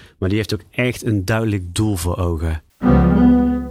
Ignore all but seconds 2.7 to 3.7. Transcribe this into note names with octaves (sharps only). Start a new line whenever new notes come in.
C#2 F3 G3 B3
B3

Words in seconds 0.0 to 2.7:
Maar die heeft ook echt een duidelijk doel voor ogen.